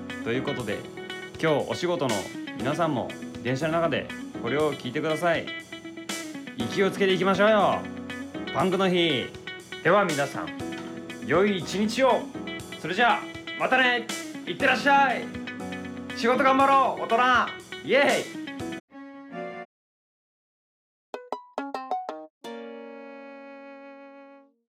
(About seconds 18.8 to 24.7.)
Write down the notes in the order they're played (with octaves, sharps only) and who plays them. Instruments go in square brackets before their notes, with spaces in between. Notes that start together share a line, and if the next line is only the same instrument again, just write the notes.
[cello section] C#4
F3 A#3 C4 F#4 D5 F5
[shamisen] B4
B5
C#4
C4
F#5
D#3
[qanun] A#3 D5 [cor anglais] C#4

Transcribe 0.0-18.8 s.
ということで今日お仕事の皆さんも電車の中でこれを聞いてください。息をつけていきましょうよ。パンクの日。では皆さん良い一日を。それじゃあまたね。いってらっしゃい。仕事頑張ろう大人。イエーイ。